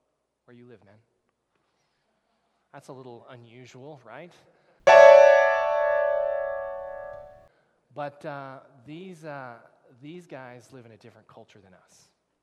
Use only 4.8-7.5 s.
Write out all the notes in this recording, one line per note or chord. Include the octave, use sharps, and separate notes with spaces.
C#5 D5 E5 F#5 A5